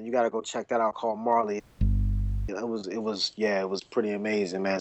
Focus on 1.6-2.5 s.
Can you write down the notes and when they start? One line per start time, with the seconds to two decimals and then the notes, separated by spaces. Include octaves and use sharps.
1.81 G1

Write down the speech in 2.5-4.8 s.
It was it was yeah, it was pretty amazing, man.